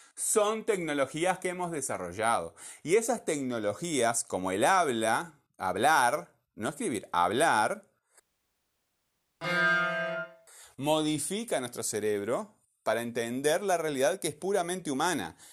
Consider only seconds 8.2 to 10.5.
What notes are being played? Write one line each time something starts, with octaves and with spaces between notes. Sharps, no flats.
E3 F3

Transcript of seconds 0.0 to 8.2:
son tecnologías que hemos desarrollado. Y esas tecnologías, como el habla, hablar, no escribir, hablar,